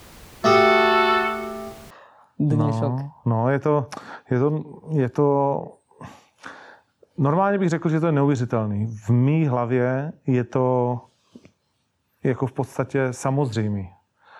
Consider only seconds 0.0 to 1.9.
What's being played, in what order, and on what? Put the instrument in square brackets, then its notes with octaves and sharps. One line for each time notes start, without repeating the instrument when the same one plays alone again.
[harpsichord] A3 G4 D#6 [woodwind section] F#4 A4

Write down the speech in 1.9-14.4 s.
dnešok. No, no je, to, je, to, je to Normálně bych řekl, že to je neuvěřitelný. V mý hlavě je to jako v podstatě samozřejmý.